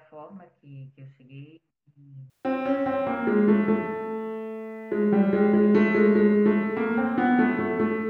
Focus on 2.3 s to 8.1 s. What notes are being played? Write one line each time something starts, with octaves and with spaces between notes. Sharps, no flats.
C4
C#4
C4
A#3
G#3
A3
A3
G#3
G3
G#3
G#3
A3
G#3
G#3
A3
A#3
C4
B3
A3
A3
A3